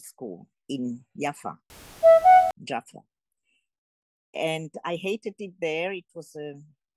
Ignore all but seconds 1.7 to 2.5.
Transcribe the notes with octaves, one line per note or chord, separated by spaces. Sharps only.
E5
F#5